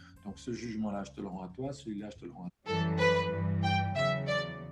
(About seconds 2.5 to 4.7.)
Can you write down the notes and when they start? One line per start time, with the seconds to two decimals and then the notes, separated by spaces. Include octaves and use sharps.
2.66 F#2 E3 G3 A4
2.98 B4
3.31 G2 E3 G3
3.63 G5
3.95 E2 C#3 F#3 E5
4.27 D5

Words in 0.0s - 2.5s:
Donc ce jugement-là, je te le rends à toi, celui-là, je te le rends à